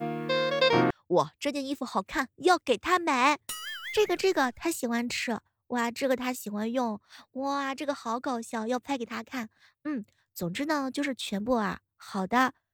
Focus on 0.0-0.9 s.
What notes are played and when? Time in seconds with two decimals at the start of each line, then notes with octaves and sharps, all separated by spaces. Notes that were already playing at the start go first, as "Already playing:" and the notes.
Already playing: D#3 A#3 F4
0.29 C5
0.51 C#5
0.61 C5
0.70 C3 F3 A#3 D#4 F#4 A#4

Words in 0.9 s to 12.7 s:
哇，这件衣服好看，要给他买。这个这个他喜欢吃，哇，这个他喜欢用，哇，这个好搞笑，要拍给他看。嗯，总之呢，就是全部啊，好的